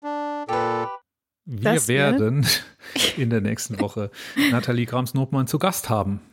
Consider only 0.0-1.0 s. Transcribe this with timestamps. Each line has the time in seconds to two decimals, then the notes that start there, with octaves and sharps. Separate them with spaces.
0.04 D4
0.49 A#2 G4 A4 B4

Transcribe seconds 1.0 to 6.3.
Wir werden wir in der nächsten Woche Nathalie Grams-Nobmann zu Gast haben.